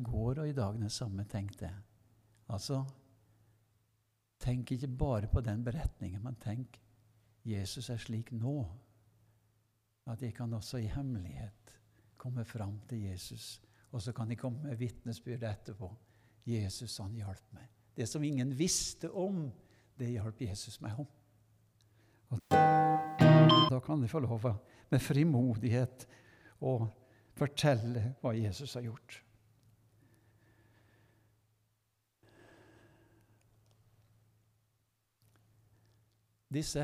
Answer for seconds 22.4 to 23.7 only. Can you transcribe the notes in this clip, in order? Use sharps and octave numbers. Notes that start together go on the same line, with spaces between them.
D#3 B4
B2 D#3 D#4 E4
C6